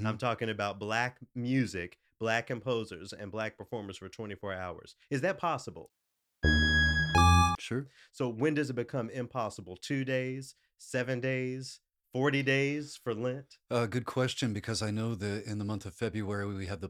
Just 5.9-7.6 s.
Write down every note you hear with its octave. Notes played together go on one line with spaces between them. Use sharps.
D#2 G#6
F2 G#5 D6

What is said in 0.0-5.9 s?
I'm talking about black music, black composers, and black performers for 24 hours. Is that possible?